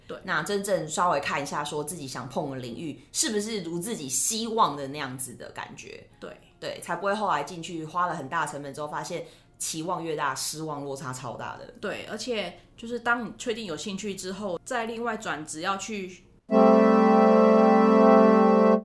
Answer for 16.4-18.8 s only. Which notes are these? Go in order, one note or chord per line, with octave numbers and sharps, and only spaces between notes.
G3 A3 C4 E5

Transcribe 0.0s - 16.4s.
对，那真正稍微看一下，说自己想碰的领域是不是如自己希望的那样子的感觉。对对，才不会后来进去花了很大成本之后，发现期望越大，失望落差超大的。对，而且就是当你确定有兴趣之后，再另外转职要去。